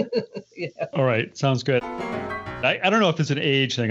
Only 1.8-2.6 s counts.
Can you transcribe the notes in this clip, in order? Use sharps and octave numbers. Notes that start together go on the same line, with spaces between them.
B3 F4 A4
F#3 G3 A#3 C#5
F#2 C3 G#3 F#4
C#6 D#6 G6 B6
B1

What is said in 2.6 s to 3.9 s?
I, I don't know if it's an age thing.